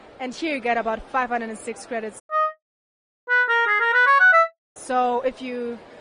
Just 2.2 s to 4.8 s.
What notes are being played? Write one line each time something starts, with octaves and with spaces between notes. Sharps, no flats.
D#5
B4
A#4
G#4
A#4
B4
C#5
F#5
E5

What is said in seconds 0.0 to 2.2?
and here you get about 506 credits.